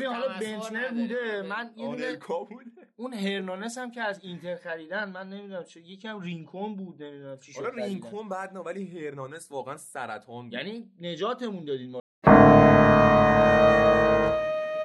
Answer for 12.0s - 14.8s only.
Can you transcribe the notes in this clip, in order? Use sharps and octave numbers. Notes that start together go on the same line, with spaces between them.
G#1 A2 D3 D#5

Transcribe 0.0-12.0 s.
ببین حالا بنچنر نداریم. بوده. من اون هرنانس هم که از اینتر خریدن من نمی‌دونم چه یکم رینکون بود نمی‌دونم چی شد حالا. رینکون بعد نه ولی هرنانس واقعا سرطان بود. یعنی نجاتمون دادین ما